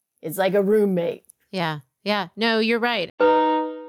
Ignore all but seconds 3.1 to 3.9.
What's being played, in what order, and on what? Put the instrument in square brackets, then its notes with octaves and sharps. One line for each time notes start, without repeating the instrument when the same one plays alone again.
[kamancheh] D#4 [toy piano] B4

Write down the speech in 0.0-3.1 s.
It's like a roommate. Yeah. Yeah. No, you're right.